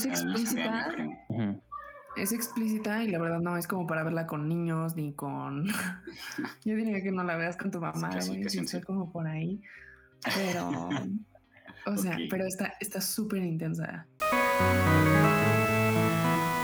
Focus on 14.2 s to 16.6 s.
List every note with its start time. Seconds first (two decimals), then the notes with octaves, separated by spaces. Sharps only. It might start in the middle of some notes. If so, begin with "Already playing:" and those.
14.22 D#5
14.32 B3 C#5
14.59 F#2
14.86 D#3 B4
15.06 C#5
15.15 G#3
15.24 E5
15.42 A2
15.69 A2
15.96 E3
16.24 B3